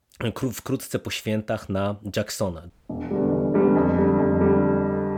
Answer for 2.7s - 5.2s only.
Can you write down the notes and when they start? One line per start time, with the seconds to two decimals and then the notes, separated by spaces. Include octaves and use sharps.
2.89 E1
3.11 E2 D3 G3
3.32 E1
3.54 E2 D3 G3
3.76 F2
3.97 D3 G3
4.19 F2
4.41 D3 G3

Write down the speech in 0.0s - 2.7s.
wkrótce po świętach na Jacksona.